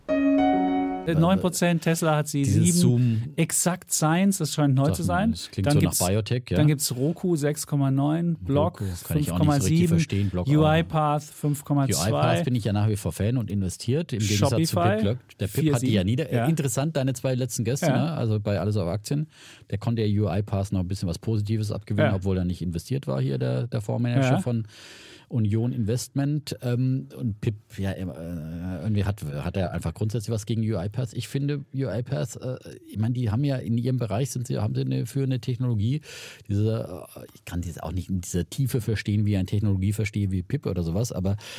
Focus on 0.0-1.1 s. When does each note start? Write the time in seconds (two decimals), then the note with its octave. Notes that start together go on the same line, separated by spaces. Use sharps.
0.09 C#4 D#5
0.38 F#5
0.53 F#3
0.68 F#5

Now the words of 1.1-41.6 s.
äh, weil- 9%, Tesla hat sie Dieses 7. Zoom- Exakt Science, das scheint neu Doch, zu sein. das klingt dann so gibt's, nach Biotech, ja. Dann gibt es Roku 6,9, Block Roku, das kann ich auch nicht so richtig verstehen, 5,7, Block UiPath UiPath 5,2. bin ich ja nach wie vor Fan und investiert, im Gegensatz zu Shopify, Pip Glöck. Der Pip hat die 4,7, ja nieder. ja. Interessant, deine zwei letzten Gäste, Ja. ne? also bei Alles auf Aktien. Der konnte ja UiPath noch ein bisschen was Positives abgewinnen, obwohl er nicht investiert war hier, der, der Fondsmanager von Union Investment. Ähm, und Pip, ja, äh, irgendwie hat, hat er einfach grundsätzlich was gegen UiPath. Ich finde UiPath, äh, ich meine, die haben ja in ihrem Bereich, sind sie, haben sie eine führende Technologie. Diese, äh, ich kann diese auch nicht in dieser Tiefe verstehen, wie ein Technologie verstehe, wie Pip oder sowas, aber